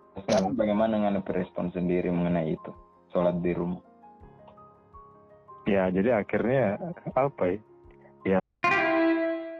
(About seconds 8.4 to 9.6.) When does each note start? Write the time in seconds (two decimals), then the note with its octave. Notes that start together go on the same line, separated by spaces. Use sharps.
8.64 F4
8.71 G4
8.78 E4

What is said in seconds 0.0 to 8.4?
Sekarang bagaimana dengan respon sendiri mengenai itu? Sholat di rumah. ya jadi akhirnya apa ya ya